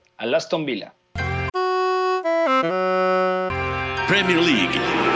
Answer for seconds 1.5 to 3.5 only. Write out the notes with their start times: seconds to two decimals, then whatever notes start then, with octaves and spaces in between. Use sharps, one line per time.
1.55 F#4
2.24 E4
2.47 C4
2.62 E3
2.70 F#3